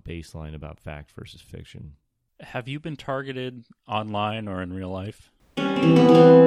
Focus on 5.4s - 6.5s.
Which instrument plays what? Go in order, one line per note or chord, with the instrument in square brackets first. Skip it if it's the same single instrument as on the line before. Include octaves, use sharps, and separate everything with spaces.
[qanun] G3 C#4
C4
E3
B3
E3
C4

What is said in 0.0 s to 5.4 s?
baseline about fact versus fiction. Have you been targeted online or in real life?